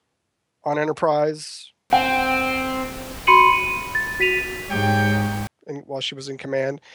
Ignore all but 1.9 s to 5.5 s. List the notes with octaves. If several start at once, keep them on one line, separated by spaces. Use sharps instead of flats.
C4 G5
F#4 B5 C6 C#7 D#7 F#7
D#7
A6
F#4 B6 D#7 F7
G#2 G4 C#5 G5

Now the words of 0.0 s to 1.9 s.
on Enterprise